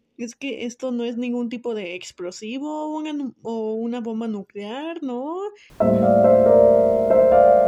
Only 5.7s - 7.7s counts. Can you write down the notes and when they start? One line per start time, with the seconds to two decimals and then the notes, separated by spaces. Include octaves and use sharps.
5.80 A2 G3 A#3 C5 E5
6.02 D5 F5
6.24 C5 E5
6.46 A#4 D5
7.10 C5 E5
7.32 D5 F5